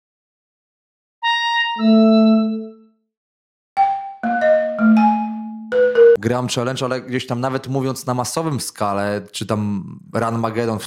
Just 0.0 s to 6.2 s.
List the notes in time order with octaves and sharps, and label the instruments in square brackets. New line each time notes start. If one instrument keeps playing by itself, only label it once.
[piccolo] A#5
[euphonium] A3 [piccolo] E6
[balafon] G5
A#3
D#5
A3
G#5
B4
A#4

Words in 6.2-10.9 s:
Gram Challenge, ale gdzieś tam nawet mówiąc na masowym skale, czy tam Run Magedon, w